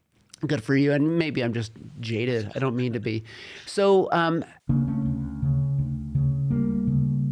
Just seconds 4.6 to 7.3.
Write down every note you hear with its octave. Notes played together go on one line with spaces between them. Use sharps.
C#3 A#3 D4
A3 C#4
D2
C#3
D2
C#3
D2 G3 A#3
C#3